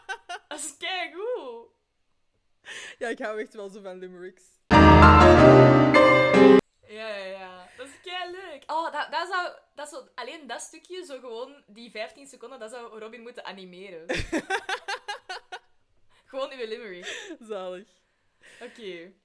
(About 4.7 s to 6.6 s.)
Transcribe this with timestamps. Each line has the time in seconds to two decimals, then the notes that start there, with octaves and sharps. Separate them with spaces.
4.71 E1 C#2 D#3 D5 A#5 D6
5.02 A5 C6 E6 F6
5.20 A#3 F4 C#5 D#5
5.37 C3 D4 D#4 G4
5.94 C5 D5 C7
6.33 G3 C4 G#4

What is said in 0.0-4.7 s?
Dat is keigoed. ja, ik hou echt wel zo van limericks.